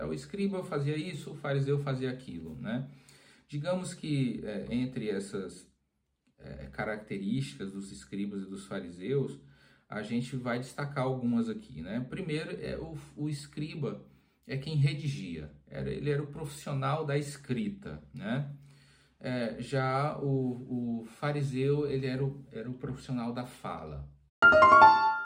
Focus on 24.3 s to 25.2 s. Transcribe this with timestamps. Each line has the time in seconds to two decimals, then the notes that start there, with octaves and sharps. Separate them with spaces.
24.42 F6
24.52 D#5
24.62 C6
24.72 C#6
24.81 A5